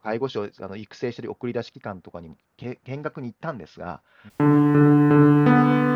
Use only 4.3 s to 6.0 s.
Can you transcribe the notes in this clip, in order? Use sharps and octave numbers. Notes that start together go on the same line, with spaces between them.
D3
D3
D3
B3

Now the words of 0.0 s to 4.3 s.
介護士をあの育成している送り出し機関とかにもけ見学に行ったんですが、